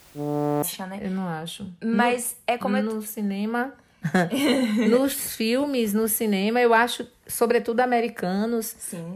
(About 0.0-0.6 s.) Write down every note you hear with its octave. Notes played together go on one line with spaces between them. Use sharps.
D3